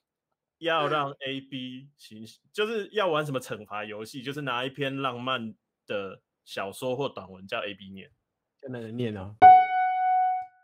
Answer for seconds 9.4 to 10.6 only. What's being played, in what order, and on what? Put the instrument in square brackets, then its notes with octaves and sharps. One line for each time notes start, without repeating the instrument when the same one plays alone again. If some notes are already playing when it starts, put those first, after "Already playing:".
[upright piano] F#5